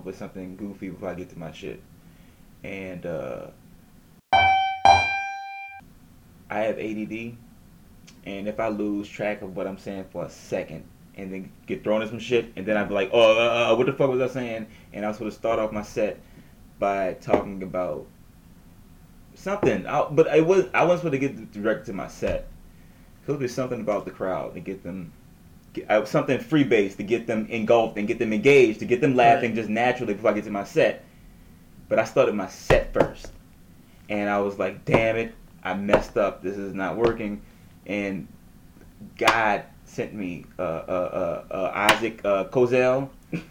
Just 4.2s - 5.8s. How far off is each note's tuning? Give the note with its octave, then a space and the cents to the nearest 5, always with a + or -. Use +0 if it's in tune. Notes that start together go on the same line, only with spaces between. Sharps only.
G5 -35
G5 +5